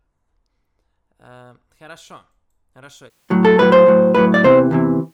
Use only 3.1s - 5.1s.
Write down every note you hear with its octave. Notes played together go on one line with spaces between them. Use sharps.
A2 F#3
A4
A2 F#3 B4
C5
A2 F#3
A2 F#3 B4
D5
E2 C3 E3 C5
E2 C3 E3